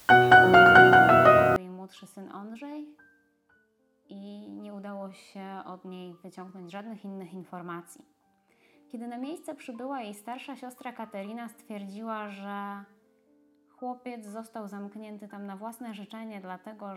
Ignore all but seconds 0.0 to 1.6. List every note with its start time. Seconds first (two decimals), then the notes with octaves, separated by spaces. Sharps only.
0.09 B2 F#5 F#6
0.31 F#5 F#6
0.43 F#3
0.54 F5 F6
0.66 F6
0.75 B2 F#5 F#6
0.92 F#5 F#6
1.09 B2 E5 E6
1.25 D#5 D#6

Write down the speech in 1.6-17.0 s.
jej młodszy syn Andrzej, i nie udało się od niej wyciągnąć żadnych innych informacji. Kiedy na miejsce przybyła jej starsza siostra Katerina, stwierdziła, że chłopiec został zamknięty tam na własne życzenie, dlatego